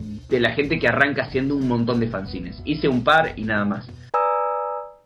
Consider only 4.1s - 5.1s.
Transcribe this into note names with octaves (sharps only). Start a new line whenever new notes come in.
B4 D5 G#5 A#5 D#6 E6